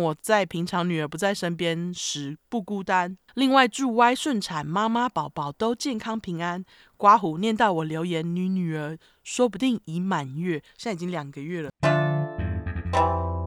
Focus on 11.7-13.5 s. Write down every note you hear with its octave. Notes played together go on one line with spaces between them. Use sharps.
D3 F3 A3 D4 F4 A4
E2 G2
F2
E2
F2
E3 G3 C4